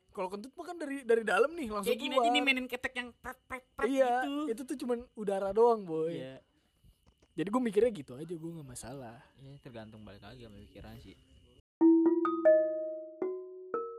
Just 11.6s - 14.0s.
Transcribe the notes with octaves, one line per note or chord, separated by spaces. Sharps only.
E4
F4
D#6
D#5
F#4
A#4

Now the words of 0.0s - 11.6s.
Kalau kentut mah kan dari dari dalam nih langsung kayak gini keluar. aja nih mainin ketek yang pret pret pret Iya, gitu itu tuh cuman udara doang boy. Iya. Jadi gue mikirnya gitu aja gue nggak masalah. Ya tergantung balik lagi sama pikiran sih.